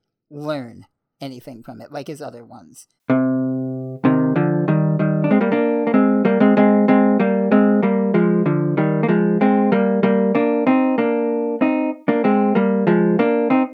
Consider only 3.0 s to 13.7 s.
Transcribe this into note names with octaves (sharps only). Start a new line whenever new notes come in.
C3
C3 D#3
D3 F3
D#3 G3
D#3 G3
D4
G#3 C4
G3 A#3
A#3 D4
A#3
G#3 C4
G3 A#3
G#3 C4
G#3 C4
G#3 C4
G3 A#3
G#3 C4
G3 A#3
F3 G#3
D3 F3
D#3 G3
A#3
F3 G#3
G#3 C4
G3 A#3
G3 A#3
A#3 D4
C4 D#4
A#3 D4
C4 D#4
A#3 D4
G#3 C4
G3 A#3
F3 G#3
A#3 D4
C4 D#4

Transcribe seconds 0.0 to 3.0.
learn anything from it like his other ones.